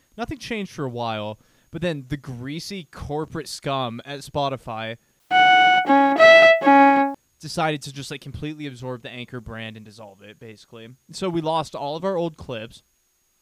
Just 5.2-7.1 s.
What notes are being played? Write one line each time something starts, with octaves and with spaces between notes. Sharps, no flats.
F#5
C#4
E5
C#4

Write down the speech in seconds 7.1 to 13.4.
decided to just like completely absorb the Anchor brand and dissolve it, basically. So we lost all of our old clips.